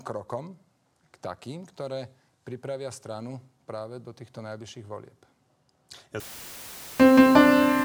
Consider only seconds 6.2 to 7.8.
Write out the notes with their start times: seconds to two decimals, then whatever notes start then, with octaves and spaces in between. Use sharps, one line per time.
7.00 C4
7.17 C4
7.35 D4